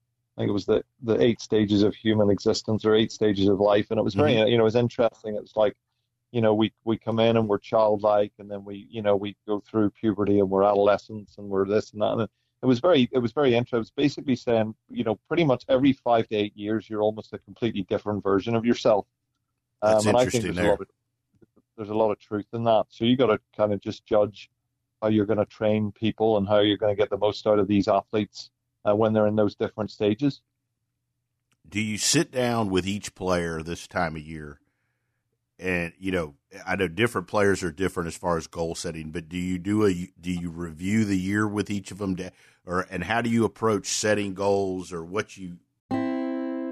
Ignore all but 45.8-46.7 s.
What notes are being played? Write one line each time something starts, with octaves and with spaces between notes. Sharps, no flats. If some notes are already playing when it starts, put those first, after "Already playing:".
C4 E4